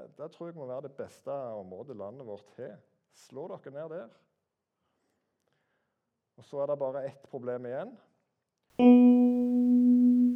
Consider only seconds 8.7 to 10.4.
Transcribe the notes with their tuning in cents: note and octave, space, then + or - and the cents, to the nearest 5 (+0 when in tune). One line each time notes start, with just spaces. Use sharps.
B3 -5